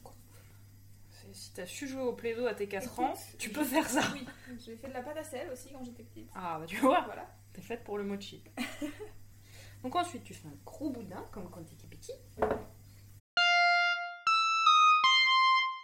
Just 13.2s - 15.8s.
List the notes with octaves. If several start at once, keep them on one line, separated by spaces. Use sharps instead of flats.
F5
E6
D#6
C6